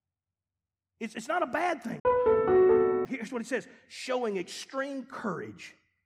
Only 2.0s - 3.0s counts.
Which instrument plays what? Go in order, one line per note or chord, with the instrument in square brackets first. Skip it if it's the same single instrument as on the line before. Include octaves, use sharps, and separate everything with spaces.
[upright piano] B4
A4
F#4
A4